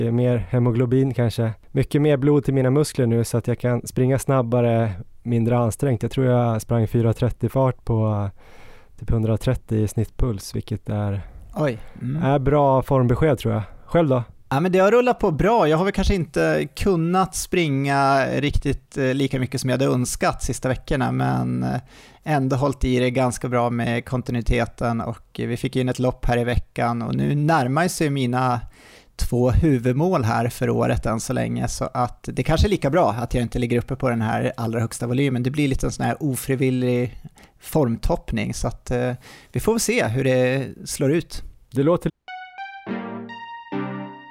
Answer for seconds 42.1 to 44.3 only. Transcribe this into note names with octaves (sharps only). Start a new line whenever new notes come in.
F#5
G5
A2 G3 A#3
A#5
C3 G3 D4